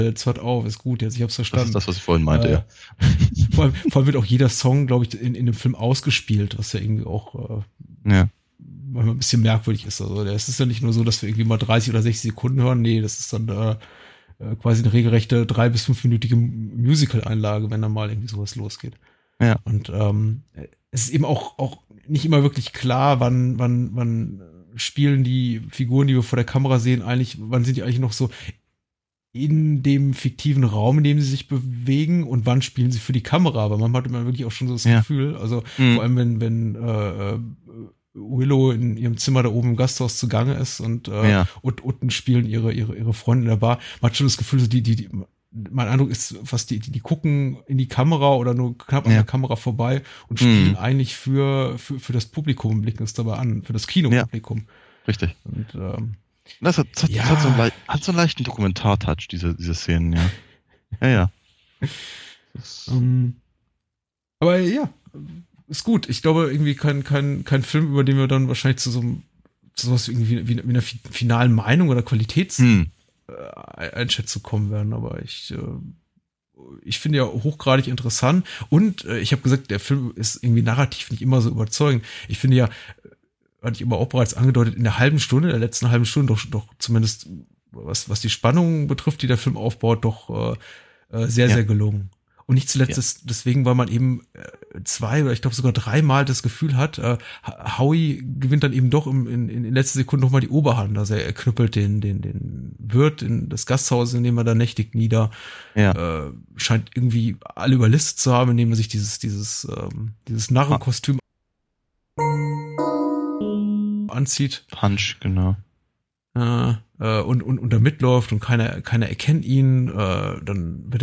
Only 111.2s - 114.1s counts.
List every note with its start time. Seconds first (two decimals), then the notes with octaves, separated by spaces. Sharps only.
112.18 D3 A#4 A#5 C7
112.78 D4 D#4 F4 B4 D#5
113.41 G#3